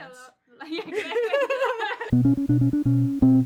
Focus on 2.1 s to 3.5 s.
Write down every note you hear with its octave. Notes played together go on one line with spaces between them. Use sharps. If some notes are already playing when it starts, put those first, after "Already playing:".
B2 B3
C#4
C#4
B2 D4
C#4
D4
B2 C#4
B2 C4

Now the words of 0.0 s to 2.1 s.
lot- yeah, exactly.